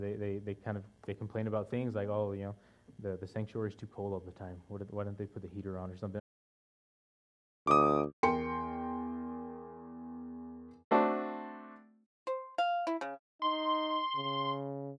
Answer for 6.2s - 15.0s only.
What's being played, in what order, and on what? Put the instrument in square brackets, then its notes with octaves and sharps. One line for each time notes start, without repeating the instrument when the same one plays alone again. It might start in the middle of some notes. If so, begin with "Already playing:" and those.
[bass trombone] D2 [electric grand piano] D6 D#6
[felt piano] E2 A#4 G5 C6 C#7
[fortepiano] A3 C4 D4 F#4
[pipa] C5
F5
E4
C#3
[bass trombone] D#4 [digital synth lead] C6
[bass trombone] C#3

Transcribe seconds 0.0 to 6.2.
They, they, they kind of they complain about things like, oh, you know, the, the sanctuary is too cold all the time. Why don't they put the heater on or something?